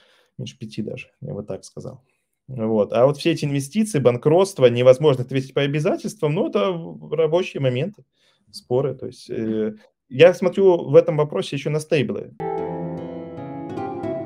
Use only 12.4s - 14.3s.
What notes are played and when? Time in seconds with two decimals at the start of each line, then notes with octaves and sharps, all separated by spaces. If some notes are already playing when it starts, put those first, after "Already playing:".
Already playing: E3 G4 A4
12.58 F2
12.97 E3
13.37 C#3
13.69 F#4
13.77 F2 F4 G4
14.03 E4 F#4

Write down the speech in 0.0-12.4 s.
меньше 5 даже, я бы так сказал. Вот. А вот все эти инвестиции, банкротство, невозможно ответить по обязательствам, ну, это рабочие моменты, споры. То есть э, я смотрю в этом вопросе еще на стейблы.